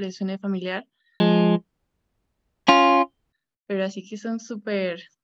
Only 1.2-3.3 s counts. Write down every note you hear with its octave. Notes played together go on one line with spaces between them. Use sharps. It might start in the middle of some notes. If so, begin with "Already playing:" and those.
Already playing: F3 G#3
C#4 F4